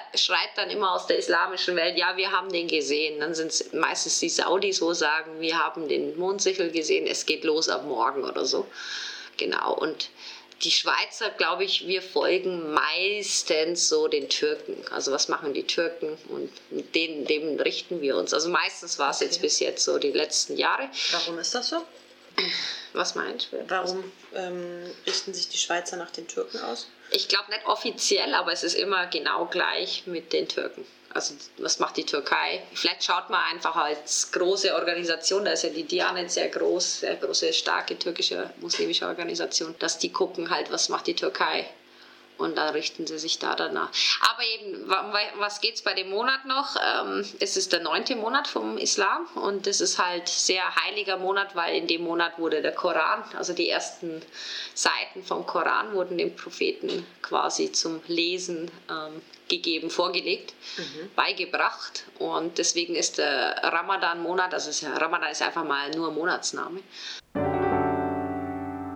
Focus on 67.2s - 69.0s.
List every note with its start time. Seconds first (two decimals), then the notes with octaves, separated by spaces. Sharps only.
67.35 F#2 D3 F#3 D5
67.44 G4
67.53 F#4
67.62 G4
67.71 F#2 D3 F#3 A4